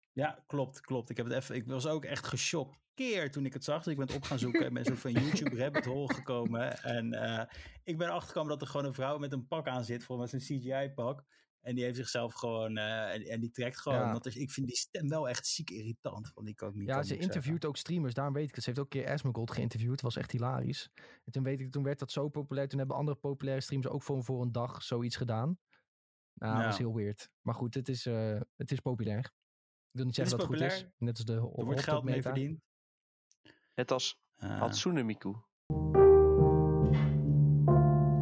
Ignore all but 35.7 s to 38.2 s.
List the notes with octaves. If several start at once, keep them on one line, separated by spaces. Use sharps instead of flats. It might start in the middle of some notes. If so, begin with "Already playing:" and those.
Already playing: D#2 D#3
D#2 G4
D#3
D2
D3
D2 F4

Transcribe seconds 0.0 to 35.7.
ja, klopt, klopt. Ik heb het even, ik was ook echt gechoqueerd toen ik het zag. Dus ik ben het op gaan zoeken en ben een soort van YouTube rabbit hole gekomen. En eh, ik ben achtergekomen dat er gewoon een vrouw met een pak aan zit, volgens mij zo'n CGI-pak. En die heeft zichzelf gewoon, eh, en, en die trekt gewoon. Ja. Want ik vind die stem wel echt ziek irritant van die Code Mico. Ja, ze zeggen. interviewt ook streamers, daarom weet ik het. Ze heeft ook een keer Asmongold geïnterviewd, het was echt hilarisch. En toen weet ik, toen werd dat zo populair, toen hebben andere populaire streamers ook voor, voor een dag zoiets gedaan. Nou, dat Ja. was heel weird. Maar goed, het is, eh, het is populair. Ik wil niet Het zeggen is dat het goed is. populair. Net als de Er wordt geld mee verdiend. Net als Ah. Hatsune Miku.